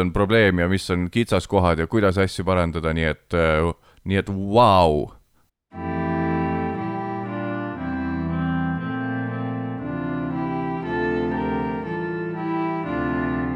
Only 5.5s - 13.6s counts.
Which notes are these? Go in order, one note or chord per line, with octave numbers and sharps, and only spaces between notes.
F2 E3 A3 E4 G4
A#2 G3 E4 G4
D4 F4
E2 E3 G3 C4 E4
C4
A#2 F3 A3 C4
C4
D2 C3 E3 D4 F4
E4 G4
D2 C3 F3 A3 F4 A4
G4 A#4
A2 E3 G3 F4 A4
E4 G4
D2 C3 F3 A3 D4 F4